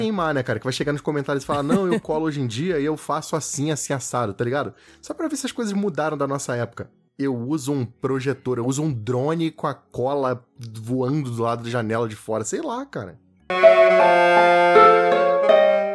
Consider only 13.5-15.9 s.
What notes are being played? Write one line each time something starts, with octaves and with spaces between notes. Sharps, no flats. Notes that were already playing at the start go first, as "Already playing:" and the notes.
Already playing: F#3
E5
F#3
F3 A5
A5
A4
C#5
G#3
G3 D#5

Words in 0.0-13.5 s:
queimar, né, cara? Que vai chegar nos comentários e falar, não, eu colo hoje em dia e eu faço assim, assim, assado, tá ligado? Só pra ver se as coisas mudaram da nossa época. Eu uso um projetor, eu uso um drone com a cola voando do lado da janela de fora, sei lá, cara.